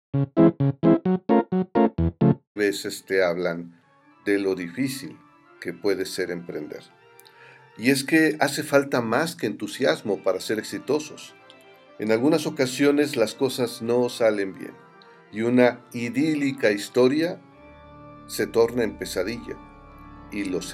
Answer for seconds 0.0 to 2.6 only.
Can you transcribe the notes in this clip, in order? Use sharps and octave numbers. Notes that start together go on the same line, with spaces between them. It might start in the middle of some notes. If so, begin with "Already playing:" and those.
C#3
E3 G#3 C4 E4
C#3
E3 G#3 C4 E4
F#3
A3 C#4 F4 A#4
F#3
A3 C#4 F4 A#4
E2
C#3 F3 A3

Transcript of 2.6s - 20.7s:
veces te hablan de lo difícil que puede ser emprender. Y es que hace falta más que entusiasmo para ser exitosos. En algunas ocasiones las cosas no salen bien y una idílica historia se torna en pesadilla y los